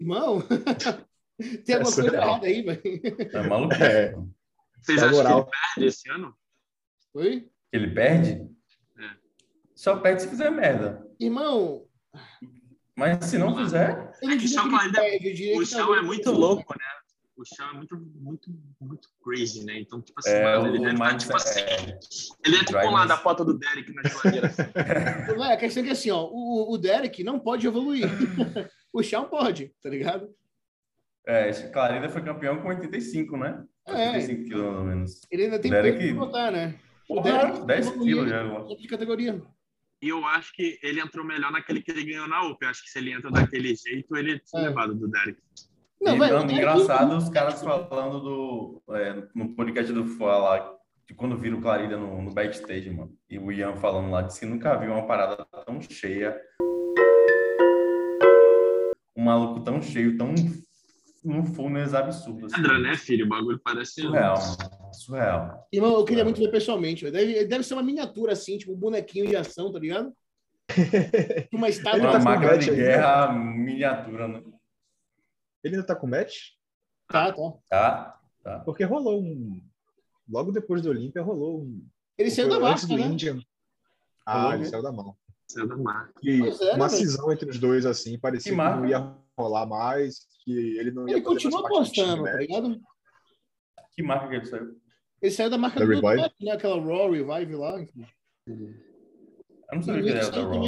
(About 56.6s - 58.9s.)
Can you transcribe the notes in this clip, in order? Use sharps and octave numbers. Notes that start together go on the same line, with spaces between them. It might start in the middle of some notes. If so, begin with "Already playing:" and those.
Already playing: F4 C5
F#4 A#4 C#5 A#6
A6
F4 C5
F#4 A#4 C#5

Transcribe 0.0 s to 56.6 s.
Irmão, tem alguma Essa coisa é errada aí, velho. É maluco. É. Vocês acham que moral. ele perde esse ano? Oi? Ele perde? É. Só perde se fizer merda. Irmão, Mas se não fizer, É que diria só que ainda- diria O que chão é muito louco, né? O chão é muito, muito, muito crazy, né? Então, tipo assim, é, mano, o ele deve estar, tipo assim, ele é tipo lá da foto do Derek na geladeira. assim. Véi, a questão é que assim, ó, o, o Derek não pode evoluir. o Shawn pode, tá ligado? É, esse Clarida foi campeão com 85, né? É. 85 quilos, pelo menos. Ele ainda tem Derek- pra botar, né? O Porra, Derek 10 evoluir, quilos já. de categoria. E eu acho que ele entrou melhor naquele que ele ganhou na Open. Eu acho que se ele entra daquele jeito, ele tinha É. levado do Derek. Não, e, não, Derek- engraçado os caras falando do. é, no podcast do Fua lá, de quando viram o Clarida no, no backstage, mano. E o Ian falando lá, disse que nunca viu uma parada tão cheia,